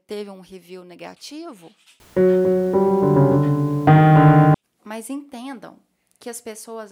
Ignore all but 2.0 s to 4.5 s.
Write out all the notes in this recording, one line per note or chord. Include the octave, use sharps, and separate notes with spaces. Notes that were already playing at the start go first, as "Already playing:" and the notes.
F#3
F#3
G3
F#3
D3
C#3
D3
D#3
D3